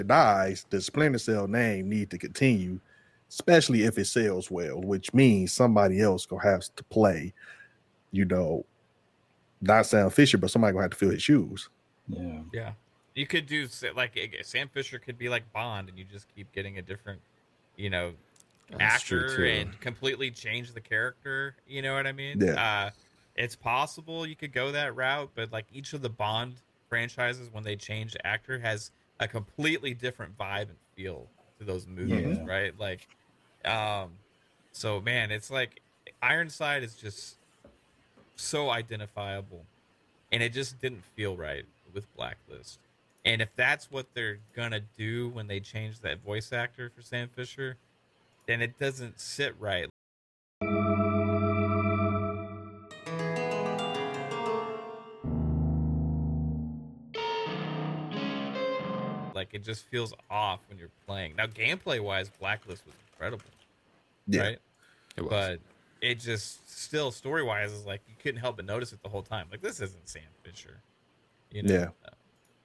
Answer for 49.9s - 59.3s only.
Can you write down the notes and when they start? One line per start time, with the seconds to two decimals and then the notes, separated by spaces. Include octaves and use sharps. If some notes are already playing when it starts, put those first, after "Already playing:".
50.61 G2 G#3 E4 E5 D6
52.91 D#5
53.06 E3
53.19 G#4
53.36 B3
53.51 G#3
53.66 G4
53.78 F5
53.94 C#3
54.14 C5
54.31 A#3
54.46 A3
55.24 D#2 C3
57.15 A4 A#5
57.46 F#2 D#3
58.13 G#3 C#4
58.55 C5
58.79 C#2 F#2